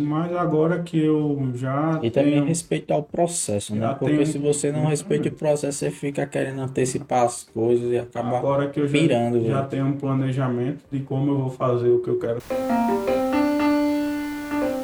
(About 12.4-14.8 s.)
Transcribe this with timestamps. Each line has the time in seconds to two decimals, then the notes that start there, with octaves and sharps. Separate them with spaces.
12.50 C4
12.69 A#3
12.88 G3
13.07 C4
13.33 D4
13.59 D4
14.51 D4
14.62 C4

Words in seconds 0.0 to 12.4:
Mas agora que eu já. E tenho, também respeitar o processo, né? Porque tenho, se você não respeita o processo, você fica querendo antecipar as coisas e acaba agora que eu pirando. Já, já tenho um planejamento de como eu vou fazer o que eu quero